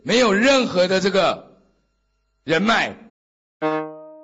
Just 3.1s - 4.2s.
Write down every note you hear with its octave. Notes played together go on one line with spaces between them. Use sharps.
D#3